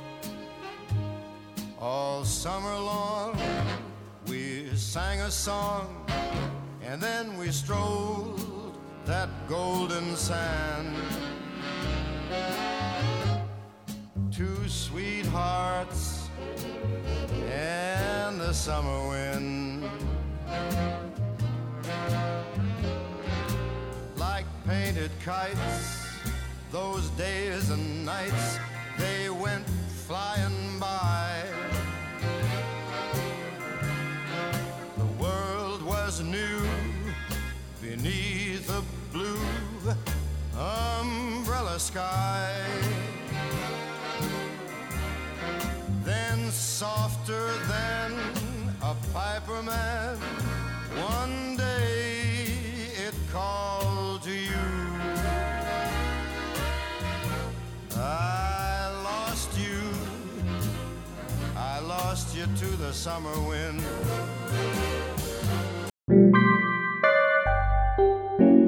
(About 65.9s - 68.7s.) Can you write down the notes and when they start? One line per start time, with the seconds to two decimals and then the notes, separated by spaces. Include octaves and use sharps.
66.08 B2 F3 G3 A3
66.34 C6 D6 G6 B6
67.03 C#5 D#5 D6 F#6 A6 C7
67.46 G1 G5
67.98 G4
68.39 F#3 A#3 C#4 E4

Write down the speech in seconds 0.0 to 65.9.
All summer long, we sang a song and then we strolled that golden sand. Two sweethearts and the summer wind. Painted kites, those days and nights, they went flying by. The world was new beneath a blue umbrella sky. Then, softer than a piper man, one day it called to you. I lost you, I lost you to the summer wind.